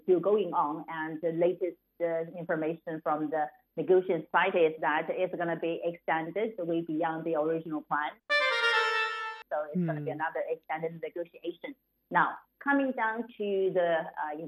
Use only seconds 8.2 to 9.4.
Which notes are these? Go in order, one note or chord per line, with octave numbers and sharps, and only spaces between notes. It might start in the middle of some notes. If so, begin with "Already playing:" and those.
D5
C5
A#4
A#4
A4